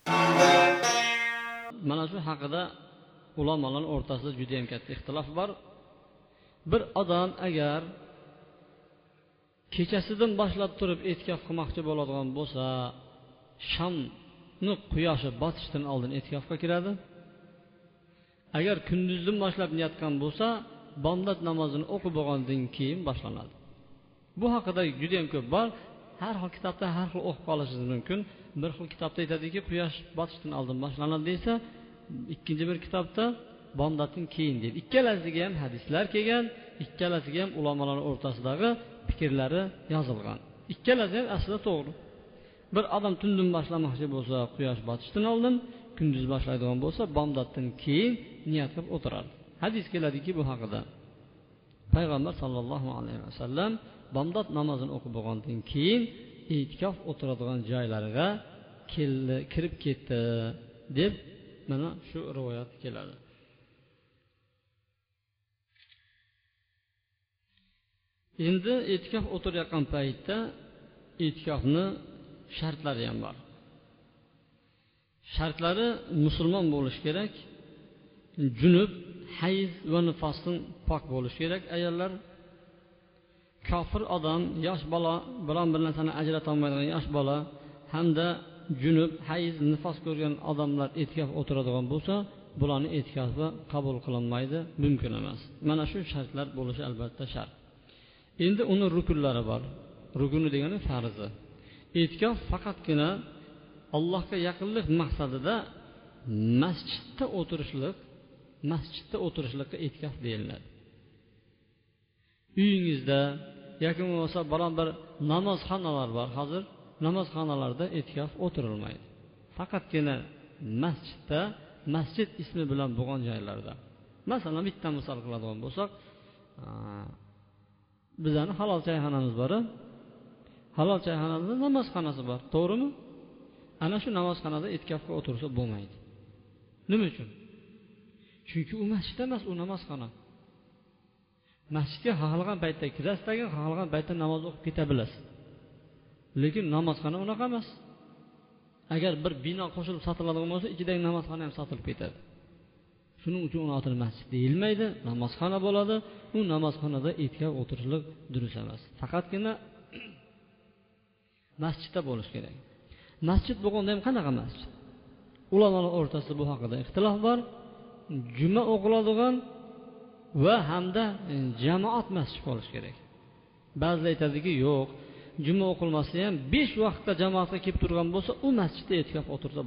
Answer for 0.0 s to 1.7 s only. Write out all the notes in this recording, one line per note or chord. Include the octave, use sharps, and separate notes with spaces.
E2 A2
C#3 F3 C4
A#3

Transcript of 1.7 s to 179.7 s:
Mana shu haqida ulamolar o'rtasida judayam katta ixtilof bor. Bir odam agar kechasidan boshlab turib e'tikof qilmoqchi bo'ladigan bo'lsa shamni quyoshi botishdan oldin e'tikofga kiradi. Agar kunduzdan boshlab niyat qilgan bo'lsa bomdod namozini o'qib bo'lgandan keyin boshlanadi. Bu haqida judayam ko'p bor. Har xil kitobda har xil o'qib qolishingiz mumkin. Bir xil kitobda aytadiki quyosh botishdan oldin boshlanadi desa ikkinchi bir kitobda bomdoddan keyin deydi. Ikkalasiga ham hadislar kelgan ikkalasiga ham ulamolar o'rtasidagi fikrlari yozilgan. Ikkalasi ham aslida to'g'ri. Bir odam tundan boshlamoqchi bo'lsa quyosh botishdan oldin kunduz boshlaydigan bo'lsa bomdoddan keyin niyat qilib o'tiradi. Hadis keladiki bu haqida. Payg'ambar sollallohu alayhi vasallam bomdod namozini o'qib bo'lgandan keyin e'tikof o'tiradigan joylariga keldi kirib ketdi deb mana shu rivoyat keladi. Endi e'tikof o'tirayotgan paytda e'tikofni shartlari ham bor. Shartlari musulmon bo'lishi kerak junub hayz va nifosdan pok bo'lishi kerak ayollar. Kofir odam yosh bola biron bir narsani ajratolmaydigan yosh bola hamda junub hayz nifos ko'rgan odamlar e'tikof o'tiradigan bo'lsa bularni e'tikofi qabul qilinmaydi mumkin emas. Mana shu shartlar bo'lishi albatta shart. Endi uni rukunlari bor. Rukuni degani farzi. E'tikof faqatgina allohga yaqinlik maqsadida masjidda o'tirishlik masjidda o'tirishlikqa e'tikof deyiladi uyingizda yoki bo'lmasa biron bir namozxonalar bor. Hozir namozxonalarda e'tikof o'tirilmaydi. Faqatgina masjidda masjid ismi bilan bo'lgan joylarda. Masalan bitta misol qiladigan bo'lsak bizani halol choyxonamiz bor halol choyxonamizda namozxonasi bor. To'g'rimi? Ana shu namozxonada etkafga o'tirsa bo'lmaydi. Nima uchun? Chunki u masjid emas u namozxona. Masjidga xohlagan paytda kirasiz xohlagan paytda namoz o'qib keta bilasiz. Lekin namozxona unaqa emas. Agar bir bino qo'shilib sotiladigan bo'lsa ichidagi namozxona ham sotilib ketadi. Shuning uchun uni otini masjid deyilmaydi namozxona bo'ladi. U namozxonada etkab o'tirishlik durust emas faqatgina masjidda bo'lishi kerak. Masjid bo'lganda ham qanaqa masjid? Ulamolar o'rtasida bu haqida ixtilof bor. Juma o'qiladigan va hamda e, jamoat masjid bo'lishi kerak. Ba'zilar aytadiki yo'q juma o'qilmasa ham besh vaqtda jamoatga kelib turgan bo'lsa u masjidda e'tikof o'tirsa